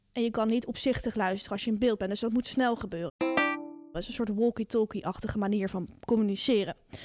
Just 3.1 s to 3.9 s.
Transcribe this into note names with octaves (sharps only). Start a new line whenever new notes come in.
C4 E4
D4 G4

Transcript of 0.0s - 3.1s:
En je kan niet opzichtig luisteren als je in beeld bent. Dus dat moet snel gebeuren.